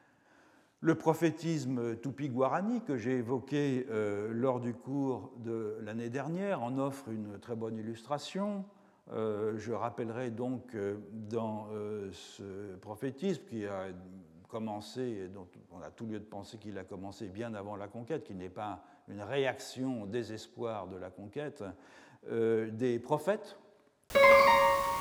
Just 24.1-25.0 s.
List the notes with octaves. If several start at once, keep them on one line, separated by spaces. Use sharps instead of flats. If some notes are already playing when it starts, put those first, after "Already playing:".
C#5
C6
D6
C#6
A#5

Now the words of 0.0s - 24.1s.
Le prophétisme Tupi-Guarani que j'ai évoqué euh, lors du cours de l'année dernière en offre une très bonne illustration. Je rappellerai donc dans ce prophétisme qui a commencé, et dont on a tout lieu de penser qu'il a commencé bien avant la conquête, qu'il n'est pas une réaction au désespoir de la conquête, euh, des prophètes